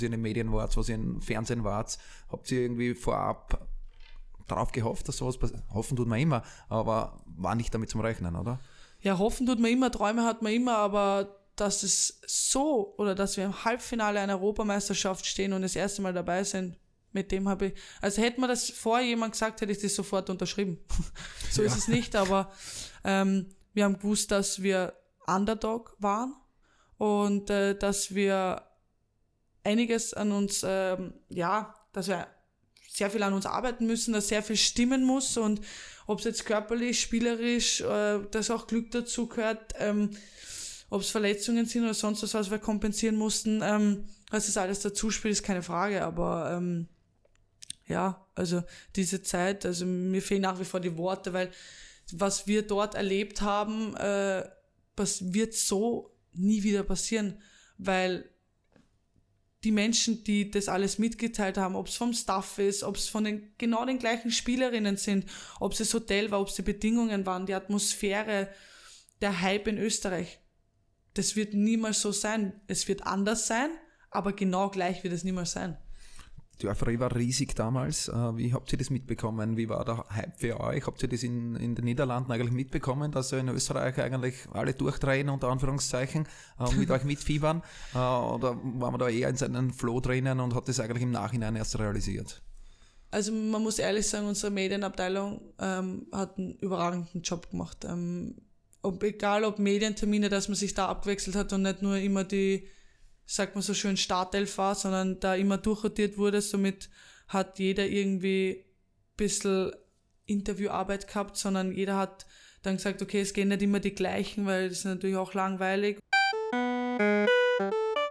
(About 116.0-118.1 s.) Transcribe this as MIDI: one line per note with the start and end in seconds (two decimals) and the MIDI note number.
116.13 116.31 79
116.33 116.51 69
116.52 116.95 59
116.99 117.25 56
117.27 117.59 71
117.59 117.67 55
117.71 117.94 69
117.96 118.06 74